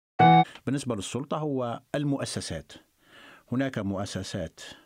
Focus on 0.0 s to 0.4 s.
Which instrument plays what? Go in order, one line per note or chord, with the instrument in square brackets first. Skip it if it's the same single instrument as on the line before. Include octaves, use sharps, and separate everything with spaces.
[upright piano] E3 [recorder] F#5